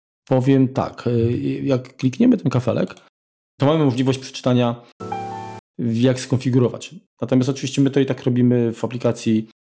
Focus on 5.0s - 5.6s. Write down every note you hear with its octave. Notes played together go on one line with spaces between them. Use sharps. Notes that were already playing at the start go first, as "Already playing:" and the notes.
Already playing: A2 F#3 B3 E6
G5
A5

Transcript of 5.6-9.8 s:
jak skonfigurować. Natomiast oczywiście my to i tak robimy w aplikacji